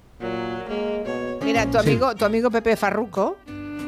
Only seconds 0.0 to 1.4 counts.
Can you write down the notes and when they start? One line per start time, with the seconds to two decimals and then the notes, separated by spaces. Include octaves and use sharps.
0.21 A#2 F#3
0.68 G#3 A#3
1.05 B2 C#5